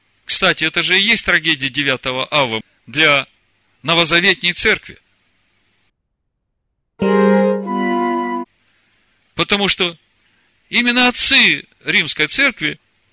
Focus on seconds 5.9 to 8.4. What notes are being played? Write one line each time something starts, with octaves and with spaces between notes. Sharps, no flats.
G3 G#4 A#4 C5
B3 F4 B5